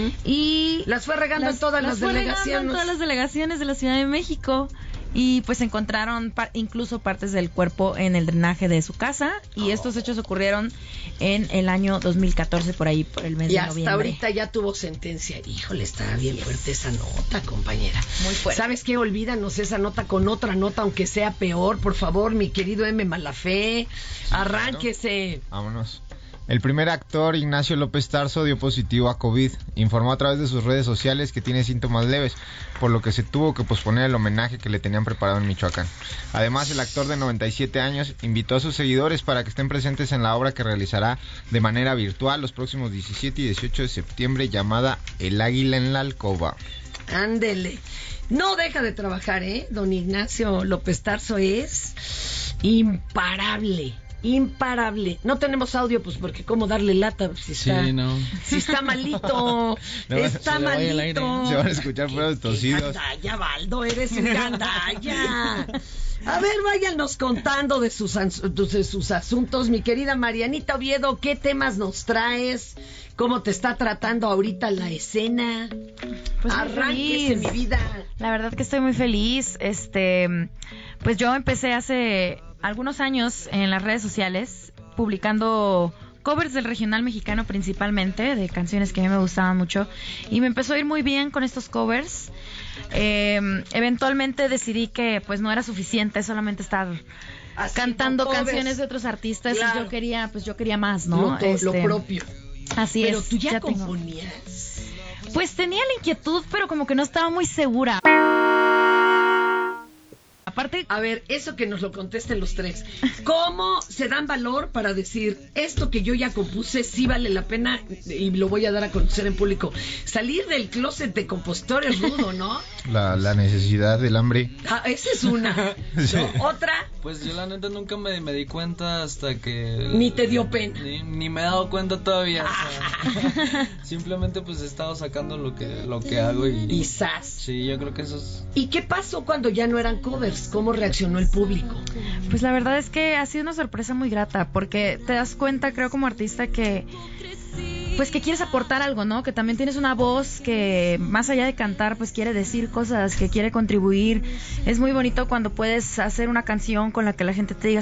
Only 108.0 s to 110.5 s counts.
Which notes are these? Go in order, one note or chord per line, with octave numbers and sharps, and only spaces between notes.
A#3 D#4 F#4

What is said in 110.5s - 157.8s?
Aparte, A ver, eso que nos lo contesten los tres. ¿Cómo se dan valor para decir esto que yo ya compuse sí vale la pena y lo voy a dar a conocer en público? Salir del closet de compositor es rudo, ¿no? La, la necesidad del hambre. Ah, esa es una. Sí. ¿No? Otra, Pues yo la neta nunca me, me di cuenta hasta que... Ni te dio pena. Ni, ni me he dado cuenta todavía. o sea, simplemente pues he estado sacando lo que, lo que hago y... y sas. Sí, yo creo que eso es... ¿Y qué pasó cuando ya no eran covers? ¿Cómo reaccionó el público? Pues la verdad es que ha sido una sorpresa muy grata, porque te das cuenta, creo, como artista que pues que quieres aportar algo, ¿no? Que también tienes una voz que más allá de cantar, pues quiere decir cosas, que quiere contribuir. Es muy bonito cuando puedes hacer una canción con la que la gente te diga,